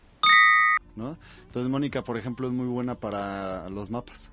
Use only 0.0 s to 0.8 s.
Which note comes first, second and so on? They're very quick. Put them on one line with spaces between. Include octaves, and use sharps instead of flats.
D#6 C#7 A#6 B6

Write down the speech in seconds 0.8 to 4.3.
¿no? Entonces Mónica, por ejemplo, es muy buena para los mapas.